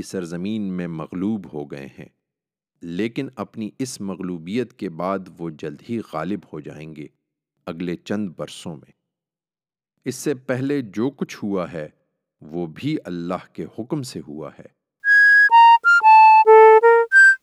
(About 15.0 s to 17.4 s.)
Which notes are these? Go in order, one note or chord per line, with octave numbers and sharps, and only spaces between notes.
G#6
A#5
F6
A5
A4
A#4
G6